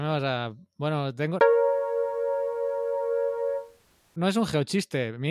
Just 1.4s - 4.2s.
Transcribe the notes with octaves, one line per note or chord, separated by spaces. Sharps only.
A#4 C#5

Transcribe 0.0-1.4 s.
me vas a. Bueno, tengo.